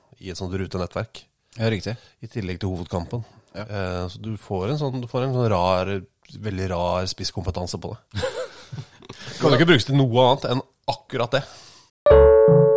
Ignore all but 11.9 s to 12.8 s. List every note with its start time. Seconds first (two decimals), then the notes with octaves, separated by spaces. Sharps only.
12.06 D5
12.10 C#2 A4 C#5
12.48 C#3 E3